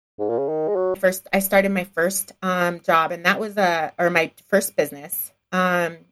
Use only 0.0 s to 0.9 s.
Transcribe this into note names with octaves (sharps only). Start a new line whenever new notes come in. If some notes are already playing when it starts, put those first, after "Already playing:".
G#2
A#2
C#3
D#3
G#3
F#3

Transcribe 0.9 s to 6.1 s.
first I started my first um job, and that was a or my first business. Um,